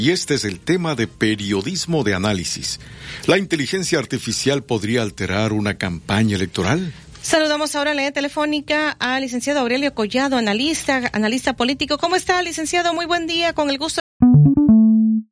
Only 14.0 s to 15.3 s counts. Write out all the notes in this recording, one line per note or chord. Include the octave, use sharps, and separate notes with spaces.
B3
D3
C#4
D4
A3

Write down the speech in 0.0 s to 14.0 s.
Y este es el tema de periodismo de análisis. ¿La inteligencia artificial podría alterar una campaña electoral? Saludamos ahora en la línea telefónica al licenciado Aurelio Collado, analista, analista político. ¿Cómo está, licenciado? Muy buen día, con el gusto